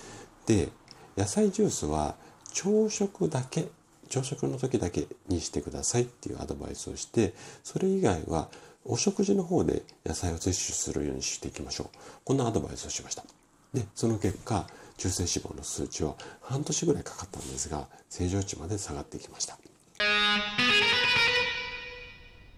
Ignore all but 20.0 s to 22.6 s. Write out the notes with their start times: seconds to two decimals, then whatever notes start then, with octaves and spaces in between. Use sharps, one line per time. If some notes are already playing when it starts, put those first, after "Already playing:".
Already playing: G#3
20.59 B3
20.70 G#4
20.82 A#4
20.93 B4
21.04 B4
21.16 A#4
21.28 B4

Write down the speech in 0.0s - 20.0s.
で、野菜ジュースは朝食だけ朝食の時だけにしてくださいっていうアドバイスをして、それ以外はお食事の方で野菜を摂取するようにしていきましょう。こんなアドバイスをしました。で、その結果、中性脂肪の数値は半年ぐらいかかったんですが、正常値まで下がっていきました。